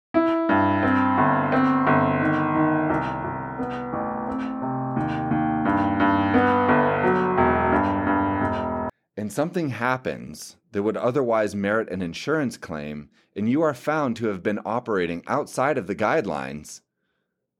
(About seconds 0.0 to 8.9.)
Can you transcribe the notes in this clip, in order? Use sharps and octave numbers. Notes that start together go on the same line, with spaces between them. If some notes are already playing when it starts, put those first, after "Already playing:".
E4
G2
C4
G1
C4
G1
D#3
D#3
C2
C2
B3
A1
C4
C3
D#2
D#2
G2
G2
B3
G1
F#3
E1
G2
G2
E1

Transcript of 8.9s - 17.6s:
and something happens that would otherwise merit an insurance claim, and you are found to have been operating outside of the guidelines,